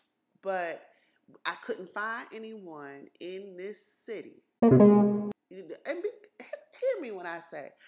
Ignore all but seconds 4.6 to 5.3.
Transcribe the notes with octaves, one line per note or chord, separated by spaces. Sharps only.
A#3
C3
G#3